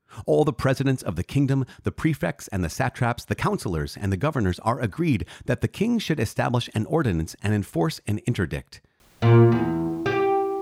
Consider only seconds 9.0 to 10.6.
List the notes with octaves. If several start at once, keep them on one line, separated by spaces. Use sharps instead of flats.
A#2
E2
G4